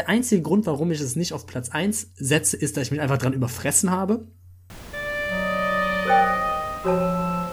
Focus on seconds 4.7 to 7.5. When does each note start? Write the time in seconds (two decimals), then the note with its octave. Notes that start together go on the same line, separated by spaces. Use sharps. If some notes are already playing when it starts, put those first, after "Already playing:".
4.94 D5
5.30 F#3 D#5
6.05 A#4 C5 G5
6.85 F3 F#4 C#5 A5 E6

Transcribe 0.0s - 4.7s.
Der einzige Grund, warum ich es nicht auf Platz eins setze, ist, dass ich mich einfach dran überfressen habe.